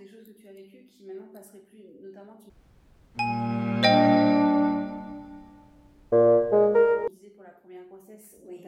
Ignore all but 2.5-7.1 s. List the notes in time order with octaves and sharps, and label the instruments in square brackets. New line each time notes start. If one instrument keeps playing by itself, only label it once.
[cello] A#2 G3 [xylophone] G#5
[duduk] D4 [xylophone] C5 D#5 G5
[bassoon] A#2
G#3
A#4